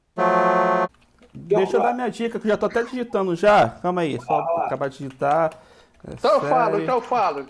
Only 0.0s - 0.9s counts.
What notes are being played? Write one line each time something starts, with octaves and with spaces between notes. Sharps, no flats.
F3 F#3 A3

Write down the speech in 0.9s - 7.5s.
Deixa eu dar minha dica, que eu já tô até digitando já. Calma aí, só acabar de digitar. É então eu falo, então eu falo.